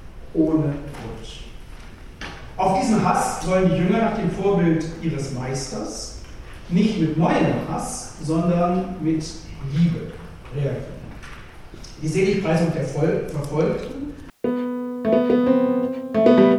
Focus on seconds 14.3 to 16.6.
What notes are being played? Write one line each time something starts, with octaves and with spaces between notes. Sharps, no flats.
B3
A3
B3
B3
C4
A3
B3
G3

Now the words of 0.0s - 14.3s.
ohne Grund. Auf diesen Hass sollen die Jünger nach dem Vorbild ihres Meisters nicht mit neuem Hass, sondern mit Liebe reagieren. Die Seligpreisung der Verfolgten